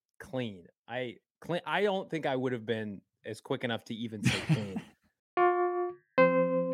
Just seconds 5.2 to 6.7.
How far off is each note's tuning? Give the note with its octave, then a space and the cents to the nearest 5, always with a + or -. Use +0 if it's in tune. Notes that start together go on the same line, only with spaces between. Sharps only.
F4 +30 C#6 +45
F3 +0 C4 +0 C5 -20